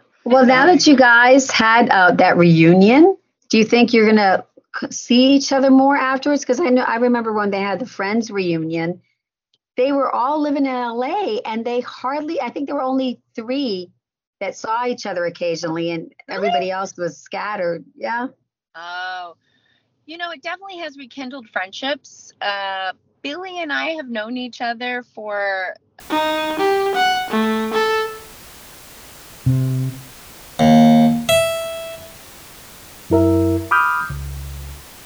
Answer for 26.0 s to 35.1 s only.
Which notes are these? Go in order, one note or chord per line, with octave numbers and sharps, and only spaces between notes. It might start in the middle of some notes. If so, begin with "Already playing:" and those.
D#4
G4
F#5
A3
A4
C3
D#2
E5
F#2 E4 A#4 E5
B5 D6 D#6 F6 G6
C#2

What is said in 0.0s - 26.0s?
Well, now that you guys had uh, that reunion, do you think you're gonna see each other more afterwards? Because I know I remember when they had the Friends reunion, they were all living in LA, and they hardly. I think there were only three that saw each other occasionally, and everybody else was scattered. Yeah. Oh, you know, it definitely has rekindled friendships. Uh, Billy and I have known each other for,